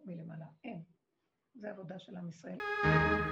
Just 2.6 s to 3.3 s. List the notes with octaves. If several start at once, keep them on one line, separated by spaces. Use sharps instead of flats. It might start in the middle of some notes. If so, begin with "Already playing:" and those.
Already playing: G#4
D#2 D#3 G#3